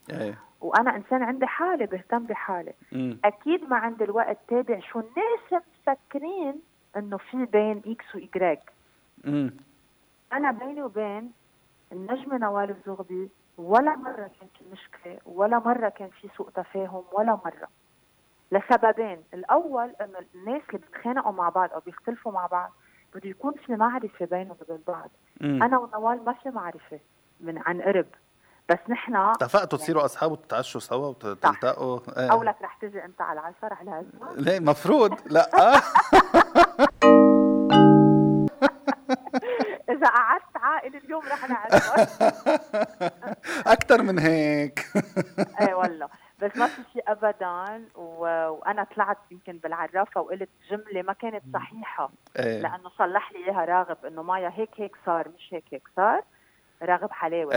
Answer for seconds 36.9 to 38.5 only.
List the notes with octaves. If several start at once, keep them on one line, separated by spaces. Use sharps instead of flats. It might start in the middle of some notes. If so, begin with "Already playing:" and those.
G#3 C4 D#4 A#4 D5
D3 G#3 D#4 G4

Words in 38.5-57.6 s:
إذا قعدت عاقل اليوم رح نعرف أكثر من هيك. إيه والله. بس ما في شيء ابدا و... وأنا طلعت يمكن بالعرافة وقلت جملة ما كانت صحيحة. إيه. لأنه صلح لي إياها راغب إنه مايا هيك هيك صار مش هيك هيك صار راغب حلاوة.